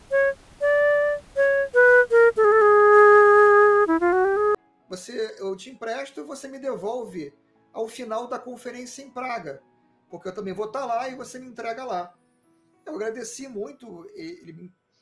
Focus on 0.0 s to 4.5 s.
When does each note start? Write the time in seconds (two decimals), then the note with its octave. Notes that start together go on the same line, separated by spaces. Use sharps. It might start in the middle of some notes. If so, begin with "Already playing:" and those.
0.11 C#5
0.61 D5
1.36 C#5
1.74 B4
2.11 A#4
2.37 A4
2.44 G#4
2.52 A4
2.61 G#4
3.87 E4
4.00 F4
4.13 F#4
4.25 G4
4.37 G#4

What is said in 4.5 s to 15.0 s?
você, eu te empresto e você me devolve ao final da conferência em Praga, porque eu também vou estar lá e você me entrega lá. Eu agradeci muito, ele